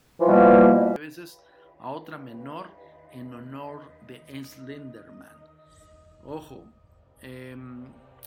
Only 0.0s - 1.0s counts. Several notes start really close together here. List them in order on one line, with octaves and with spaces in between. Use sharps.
E3 F3 G3 B2 A#3